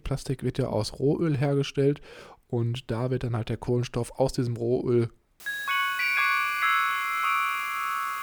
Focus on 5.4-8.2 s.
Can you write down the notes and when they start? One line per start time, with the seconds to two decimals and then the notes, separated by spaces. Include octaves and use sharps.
5.46 G#6
5.68 C#6 F#6 C#7 D#7 F#7
5.99 B6 D7 F7
6.16 C#6 D6 F#6 G#6 C7 D#7
6.62 E6 G#6 B6 C7 F7
7.23 C#6 D#6 D7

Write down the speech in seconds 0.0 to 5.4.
Plastik wird ja aus Rohöl hergestellt und da wird dann halt der Kohlenstoff aus diesem Rohöl